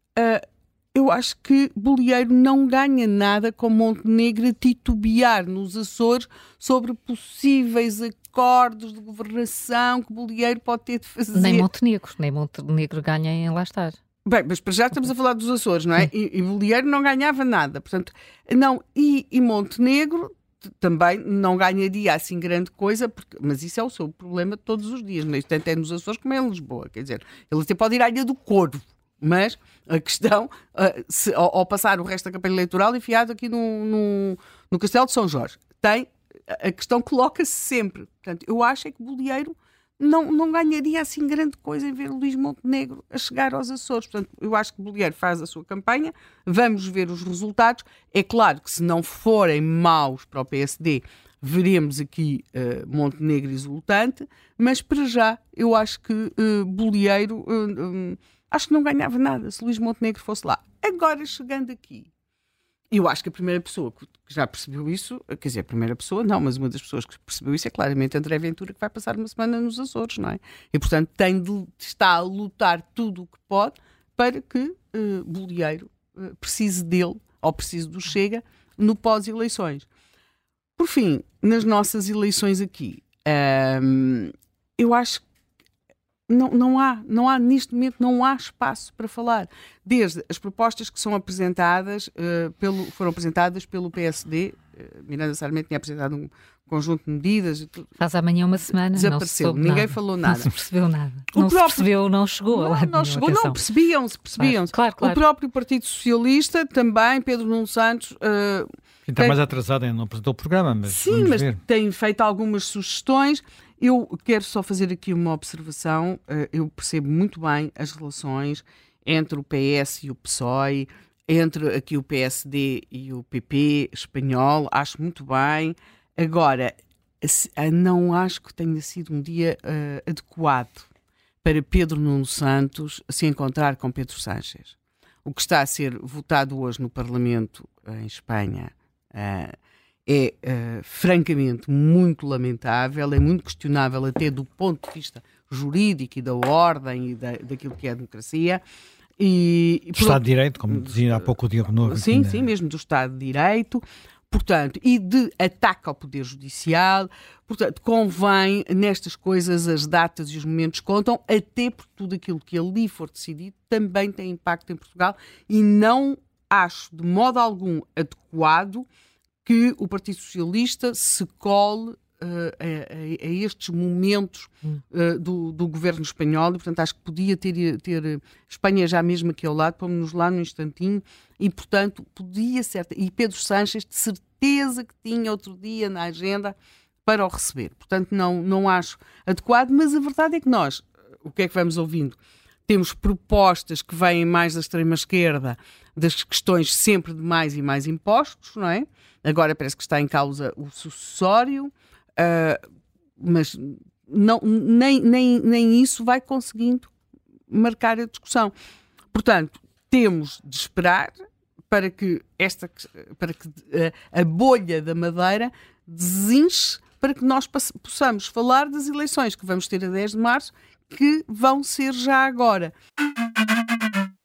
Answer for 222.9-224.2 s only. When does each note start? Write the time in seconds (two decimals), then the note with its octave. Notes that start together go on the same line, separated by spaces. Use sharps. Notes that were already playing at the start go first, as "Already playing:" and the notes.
222.98 D4
223.17 A#3
223.36 A3
223.48 A3
223.55 A#3
223.68 A#3
223.81 A3
223.93 G3